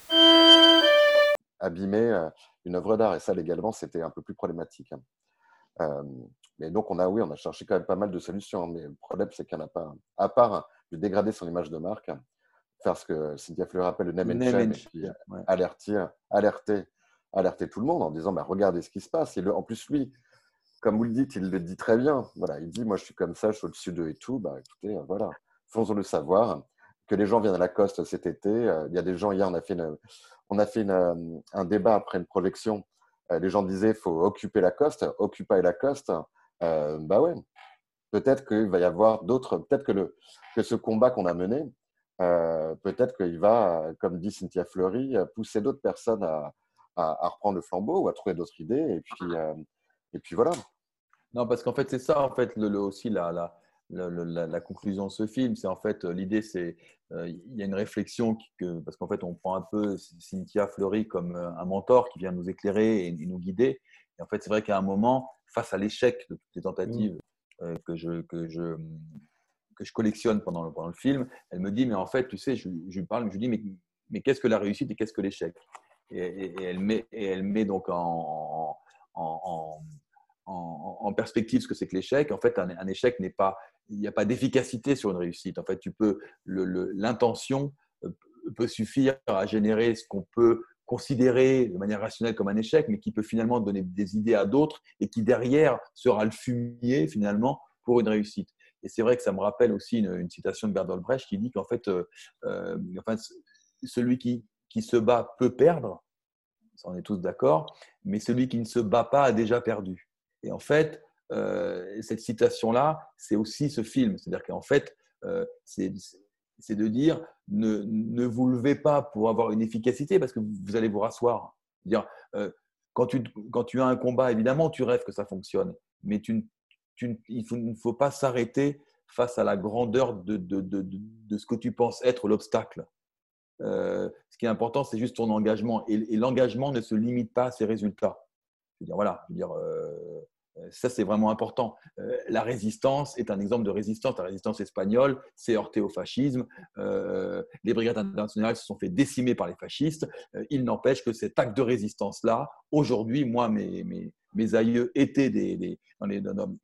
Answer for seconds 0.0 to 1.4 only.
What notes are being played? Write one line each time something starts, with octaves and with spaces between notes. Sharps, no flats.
E4 G6
D5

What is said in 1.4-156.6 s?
abîmer euh, une œuvre d'art. Et ça, légalement, c'était un peu plus problématique. hein. Euh, mais donc, on a, oui, on a cherché quand même pas mal de solutions, mais le problème, c'est qu'il n'y en a pas. À part de dégrader son image de marque, faire ce que Cynthia Fleury appelle le name and shame, et puis ouais. alerter, alerter tout le monde en disant bah, regardez ce qui se passe. Et le- en plus, lui, comme vous le dites, il le dit très bien. Voilà, il dit moi, je suis comme ça, je suis au-dessus d'eux et tout. Bah, écoutez, euh, voilà, faisons-le savoir que les gens viennent à la Coste cet été. Euh, il y a des gens, hier, on a fait, on a fait une- un débat après une projection. Euh, les gens disaient faut occuper la Coste, occuper la Coste. Euh, bah ouais, peut-être qu'il va y avoir d'autres, peut-être que, le, que ce combat qu'on a mené, euh, peut-être qu'il va, euh, comme dit Cynthia Fleury, euh, pousser d'autres personnes à, à, à reprendre le flambeau ou à trouver d'autres idées. Et puis, euh, et puis voilà. Non, parce qu'en fait, c'est ça, en fait, le, le- aussi la, la, la, conclusion de ce film. C'est en fait, euh, l'idée, c'est, euh, il y a une réflexion, qui- que, parce qu'en fait, on prend un peu Cynthia Fleury comme un mentor qui vient nous éclairer et, et nous guider. Et en fait, c'est vrai qu'à un moment, face à l'échec de toutes les tentatives euh, que, je, que, je, que je collectionne pendant le, pendant le film, elle me dit, mais en fait, tu sais, je, je lui parle, je lui dis, mais, mais qu'est-ce que la réussite et qu'est-ce que l'échec? Et, elle met, donc en, perspective ce que c'est que l'échec. En fait, un, échec n'est pas, il n'y a pas d'efficacité sur une réussite. En fait, tu peux, l'intention euh, peut suffire à générer ce qu'on peut considérer de manière rationnelle comme un échec, mais qui peut finalement donner des idées à d'autres et qui derrière sera le fumier finalement pour une réussite. Et c'est vrai que ça me rappelle aussi une, citation de Bertolt Brecht qui dit qu'en fait, euh, euh, celui qui, qui se bat peut perdre, ça on est tous d'accord, mais celui qui ne se bat pas a déjà perdu. Et en fait, euh, cette citation-là, c'est aussi ce film. C'est-à-dire qu'en fait, euh, c'est de dire ne, ne vous levez pas pour avoir une efficacité parce que vous allez vous rasseoir. Dire, euh, quand, tu, quand tu as un combat, évidemment, tu rêves que ça fonctionne, mais il ne faut pas s'arrêter face à la grandeur de, de, de, de- de ce que tu penses être l'obstacle. Euh, ce qui est important, c'est juste ton engagement. Et, l'engagement ne se limite pas à ses résultats. Je veux dire, voilà, dire, euh, ça c'est vraiment important. Euh, la résistance est un exemple de résistance. La résistance espagnole s'est heurtée au fascisme. Les brigades internationales se sont fait décimer par les fascistes. Il n'empêche que cet acte de résistance-là, aujourd'hui, moi, mes, aïeux étaient des,